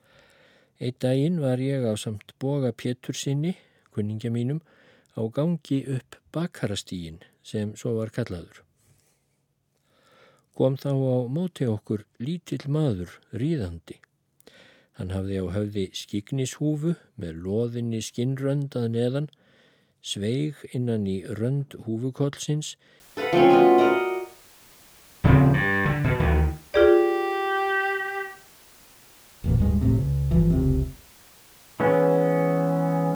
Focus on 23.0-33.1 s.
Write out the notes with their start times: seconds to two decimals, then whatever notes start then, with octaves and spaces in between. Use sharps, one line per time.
23.17 A4 B4 F5 F#5
23.33 F3 A3 C4 C#4
23.49 B2 B3 F4 F#4
23.78 A#4 D5 D#5 F#5
25.24 D#1 C#3 F3 C4
25.53 G2
25.85 D3
26.04 B2
26.20 D2 D#3 E3
26.74 F4 G4 G#4 D5
29.44 F#1 E2 A#2
29.58 D1 G2 G#3
29.81 G#1 F2 A2 C3
29.98 C#2
30.31 G1 E3 F3
30.50 F1 C#2 C3
31.80 E3 G#3 B3 C#4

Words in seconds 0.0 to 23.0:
Eitt daginn var ég á samt boga Pétur sinni, kunningja mínum, á gangi upp bakarastígin sem svo var kallaður. Kom þá á móti okkur lítill maður ríðandi. Hann hafði á höfði skiknishúfu með loðinni skinnrönd að neðan, sveig innan í rönd húfukollsins